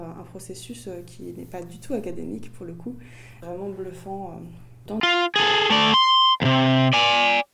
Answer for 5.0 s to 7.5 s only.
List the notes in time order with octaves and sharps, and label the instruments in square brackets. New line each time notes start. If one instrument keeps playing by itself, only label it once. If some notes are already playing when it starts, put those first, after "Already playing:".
[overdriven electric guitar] F4
G#4 A4
A3 D5
C6
D#2 C3
D5 G#5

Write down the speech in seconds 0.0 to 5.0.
un processus qui n'est pas du tout académique pour le coup, vraiment bluffant dans,